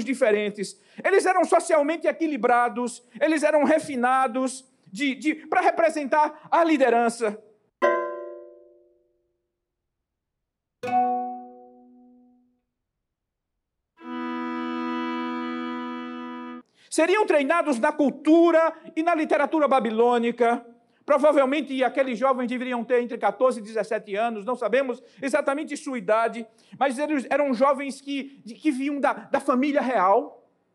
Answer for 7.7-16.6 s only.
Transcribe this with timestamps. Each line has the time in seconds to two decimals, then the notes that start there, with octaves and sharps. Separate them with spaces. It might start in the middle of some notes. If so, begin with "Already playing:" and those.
7.82 F4 F#4 B4 C#5 D5 E5
10.83 B3 F#4
14.03 B3 E4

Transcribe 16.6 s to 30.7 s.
Seriam treinados na cultura e na literatura babilônica. Provavelmente aqueles jovens deveriam ter entre 14 e 17 anos, não sabemos exatamente sua idade, mas eles eram jovens que, que vinham da, da família real